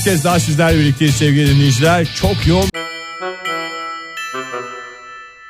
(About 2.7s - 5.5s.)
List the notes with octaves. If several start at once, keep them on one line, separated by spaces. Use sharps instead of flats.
E3 E6 B6 D7 G7
F#3
E3 E6 B6 D7 G7
A6 E7 G7
C3
B2